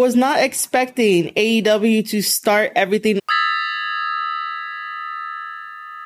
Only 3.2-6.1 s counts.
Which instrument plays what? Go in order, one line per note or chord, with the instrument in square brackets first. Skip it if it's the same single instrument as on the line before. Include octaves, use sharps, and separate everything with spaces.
[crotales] D#6 E6 G#6 A6 B6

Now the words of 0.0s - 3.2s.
was not expecting AEW to start everything